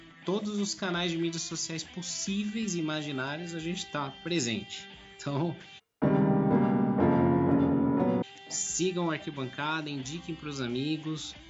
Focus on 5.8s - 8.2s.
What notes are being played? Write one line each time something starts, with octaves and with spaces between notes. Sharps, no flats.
C#2 C3 D#3 G3
C#2 B2 G3 A#3
F#1 F2 C#3 F3 A#3
F1 D#2 C#3
A#2 F#3 B3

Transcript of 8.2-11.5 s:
sigam o Arquibancada, indiquem para os amigos,